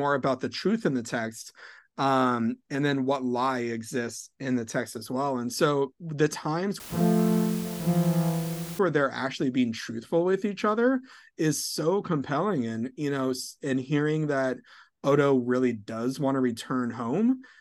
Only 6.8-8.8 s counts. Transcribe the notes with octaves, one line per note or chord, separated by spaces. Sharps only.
F3 A3
E3 F3